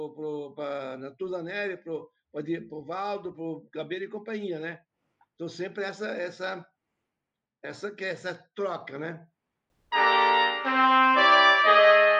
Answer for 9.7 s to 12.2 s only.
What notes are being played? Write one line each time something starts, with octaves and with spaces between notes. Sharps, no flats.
G#3 A#3 D4 G4 A4 A#5
C4
E4 G4 C#5 D5
A3 G#4 D#5